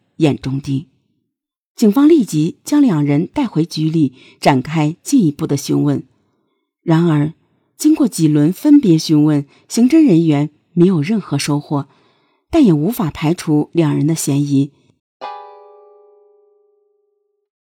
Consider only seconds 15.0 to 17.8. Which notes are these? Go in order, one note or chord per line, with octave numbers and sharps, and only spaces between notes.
G4 G#4 B4 D5 G#5